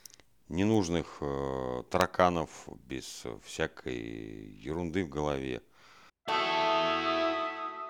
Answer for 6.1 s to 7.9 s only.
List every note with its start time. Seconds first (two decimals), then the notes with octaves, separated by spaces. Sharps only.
6.28 A3 E4 F#4 E5 F#5 D#6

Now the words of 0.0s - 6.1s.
ненужных тараканов, без всякой ерунды в голове.